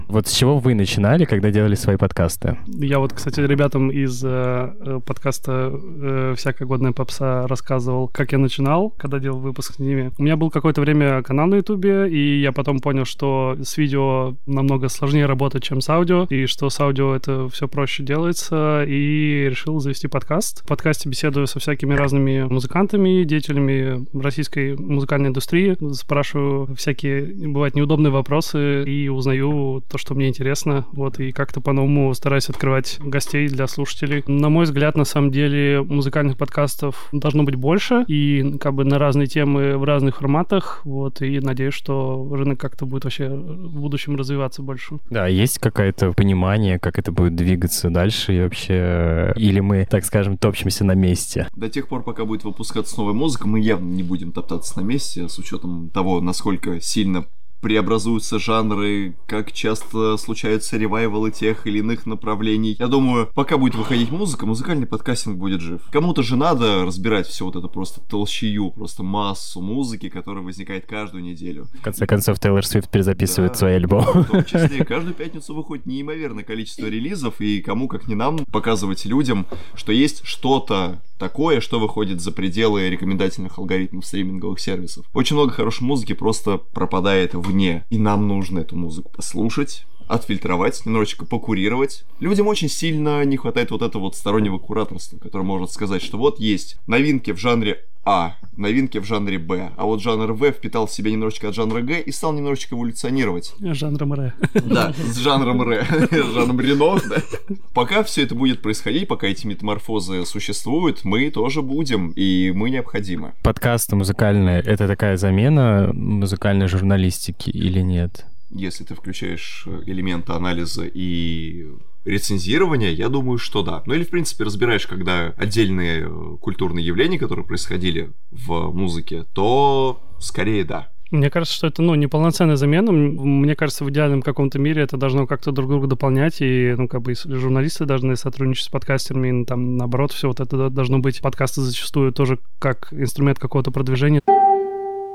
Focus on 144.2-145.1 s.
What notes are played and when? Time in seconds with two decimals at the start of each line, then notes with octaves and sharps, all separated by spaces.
144.28 G4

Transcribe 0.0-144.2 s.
Вот с чего вы начинали, когда делали свои подкасты? Я вот, кстати, ребятам из э, э подкаста э, «Всякая годная попса» рассказывал, как я начинал, когда делал выпуск с ними. У меня был какое-то время канал на Ютубе, и я потом понял, что с видео намного сложнее работать, чем с аудио, и что с аудио это все проще делается, и решил завести подкаст. В подкасте беседую со всякими разными музыкантами, деятелями российской музыкальной индустрии, спрашиваю всякие, бывают неудобные вопросы, и узнаю то, что мне интересно, вот, и как-то по-новому стараюсь открывать гостей для слушателей. На мой взгляд, на самом деле, музыкальных подкастов должно быть больше, и как бы на разные темы в разных форматах, вот, и надеюсь, что рынок как-то будет вообще в будущем будущем развиваться больше. Да, есть какое-то понимание, как это будет двигаться дальше и вообще... Или мы, так скажем, топчемся на месте? До тех пор, пока будет выпускаться новая музыка, мы явно не будем топтаться на месте, с учетом того, насколько сильно преобразуются жанры, как часто случаются ревайвалы тех или иных направлений. Я думаю, пока будет выходить музыка, музыкальный подкастинг будет жив. Кому-то же надо разбирать все вот это просто толщую, просто массу музыки, которая возникает каждую неделю. В конце концов, Тейлор Свифт перезаписывает да, свой альбом. В том числе, каждую пятницу выходит неимоверное количество релизов, и кому, как не нам, показывать людям, что есть что-то такое, что выходит за пределы рекомендательных алгоритмов стриминговых сервисов. Очень много хорошей музыки просто пропадает вне, и нам нужно эту музыку послушать, отфильтровать, немножечко покурировать. Людям очень сильно не хватает вот этого вот стороннего кураторства, которое может сказать, что вот есть новинки в жанре а, новинки в жанре Б. А вот жанр В впитал в себя немножечко от жанра Г и стал немножечко эволюционировать. Жанром Р. Да, с жанром Р. Жанром Рено, да. Пока все это будет происходить, пока эти метаморфозы существуют, мы тоже будем, и мы необходимы. Подкасты музыкальные— это такая замена музыкальной журналистики или нет? Если ты включаешь элементы анализа и рецензирования, я думаю, что да. Ну или, в принципе, разбираешь, когда отдельные э, культурные явления, которые происходили в музыке, то скорее да. Мне кажется, что это, ну, неполноценная замена. Мне кажется, в идеальном каком-то мире это должно как-то друг друга дополнять, и, ну, как бы, журналисты должны сотрудничать с подкастерами, и, там, наоборот, все вот это должно быть. Подкасты зачастую тоже как инструмент какого-то продвижения,